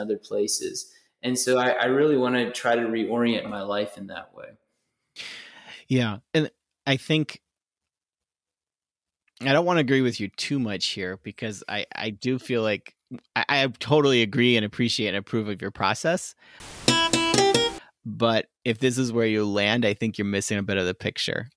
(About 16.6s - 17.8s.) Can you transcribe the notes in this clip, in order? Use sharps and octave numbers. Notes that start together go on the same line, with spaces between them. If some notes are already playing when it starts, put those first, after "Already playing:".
E4
E4
G#4
G4
A#4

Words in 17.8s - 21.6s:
But if this is where you land, I think you're missing a bit of the picture.